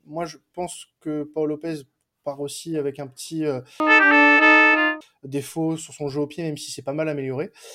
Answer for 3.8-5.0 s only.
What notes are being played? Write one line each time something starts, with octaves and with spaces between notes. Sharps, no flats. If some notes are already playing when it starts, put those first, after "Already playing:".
Already playing: D#4
A4
G4
D4
A4
D#4 A4
F4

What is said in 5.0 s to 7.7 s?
défaut sur son jeu au pied, même si c'est pas mal amélioré,